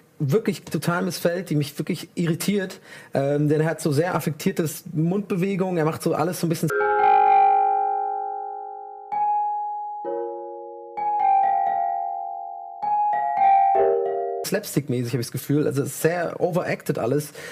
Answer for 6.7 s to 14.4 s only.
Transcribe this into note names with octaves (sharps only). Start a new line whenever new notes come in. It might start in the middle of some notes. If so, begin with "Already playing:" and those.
Already playing: F4 G#4 C5 E6 F6 G6
G#5
G5
G#5
G5
G#5
F4 A#4 C#5
G#5
G5
F5
F5
G#5
F5
G5
F5
G4 A#4 C#5 E5
F5